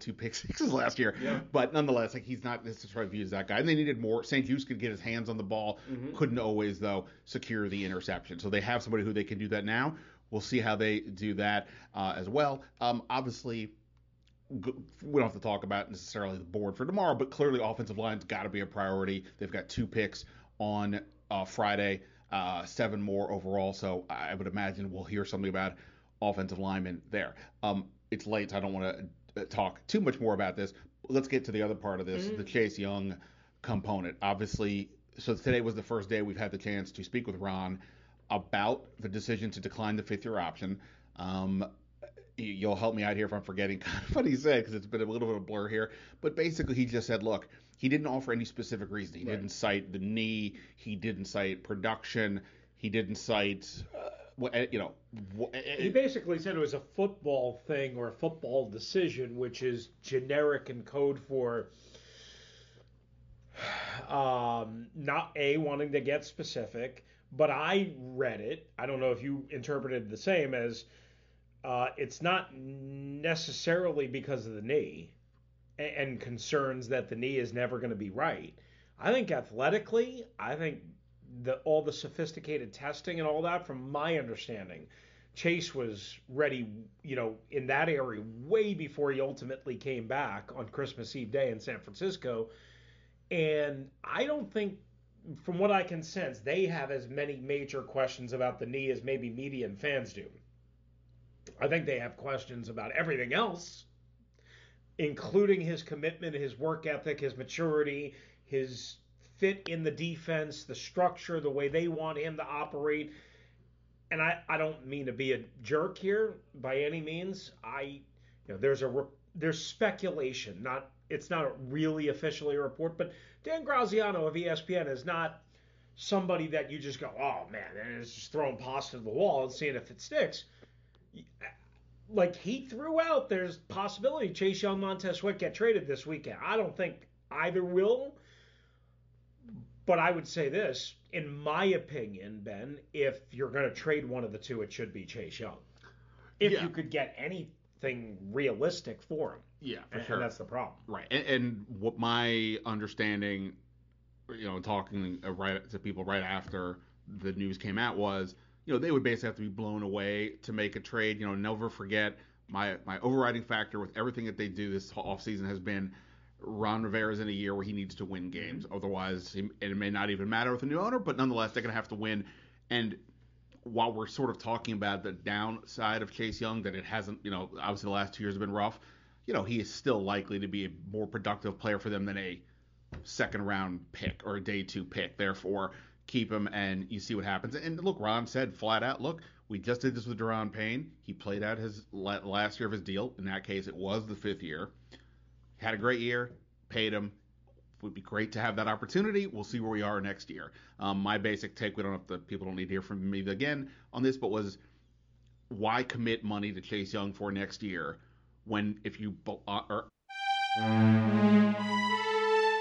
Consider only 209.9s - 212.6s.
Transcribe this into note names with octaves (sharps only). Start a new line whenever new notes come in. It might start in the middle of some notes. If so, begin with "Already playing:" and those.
G5
A2
G#3
B5
A4
A5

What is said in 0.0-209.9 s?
two pick sixes last year, Yeah. but nonetheless, like he's not necessarily viewed as that guy. And they needed more. St-Juste could get his hands on the ball, couldn't always though secure the interception. So they have somebody who they can do that now. We'll see how they do that uh, as well. Um, obviously, we don't have to talk about necessarily the board for tomorrow, but clearly offensive line's got to be a priority. They've got two picks on uh, Friday, uh, seven more overall. So I would imagine we'll hear something about offensive linemen there. Um, it's late, so I don't want to talk too much more about this. Let's get to the other part of this, the Chase Young component. Obviously, so today was the first day we've had the chance to speak with Ron about the decision to decline the fifth year option. Um, you'll help me out here if I'm forgetting kind of what he said because it's been a little bit of a blur here. But basically, he just said, look, he didn't offer any specific reason. He didn't cite the knee. He didn't cite production. He didn't cite, uh, uh, you know, wh- He basically said it was a football thing or a football decision, which is generic and code for um, not a wanting to get specific, but I read it. I don't know if you interpreted the same as uh, it's not necessarily because of the knee and, and concerns that the knee is never going to be right. I think athletically, I think the all the sophisticated testing and all that, from my understanding, Chase was ready, you know, in that area way before he ultimately came back on Christmas Eve day in San Francisco. And I don't think, from what I can sense, they have as many major questions about the knee as maybe media and fans do. I think they have questions about everything else, including his commitment, his work ethic, his maturity, his fit in the defense, the structure, the way they want him to operate. And I, I don't mean to be a jerk here by any means. I, you know, there's a there's speculation, not it's not really officially a report, but Dan Graziano of ESPN is not somebody that you just go, oh man, and it's just throwing pasta to the wall and seeing if it sticks. Like he threw out there's possibility Chase Young, Montez Sweat get traded this weekend. I don't think either will. But I would say this, in my opinion, Ben, if you're going to trade one of the two, it should be Chase Young. If Yeah. you could get anything realistic for him. Yeah, for and, sure. and that's the problem. Right. And, and what my understanding, you know, talking uh, right to people right after the news came out was, you know, they would basically have to be blown away to make a trade. You know, never forget my my overriding factor with everything that they do this offseason has been Ron Rivera's in a year where he needs to win mm-hmm. games. Otherwise, he, it may not even matter with a new owner, but nonetheless, they're going to have to win. And while we're sort of talking about the downside of Chase Young, that it hasn't, you know, obviously the last two years have been rough, you know, he is still likely to be a more productive player for them than a second round pick or a day two pick. Therefore, keep him and you see what happens. And look, Ron said flat out, look, we just did this with Daron Payne. He played out his last year of his deal. In that case, it was the fifth year. Had a great year, paid him. Would be great to have that opportunity. We'll see where we are next year. Um, my basic take, we don't have to, people don't need to hear from me again on this, but was why commit money to Chase Young for next year when if you uh,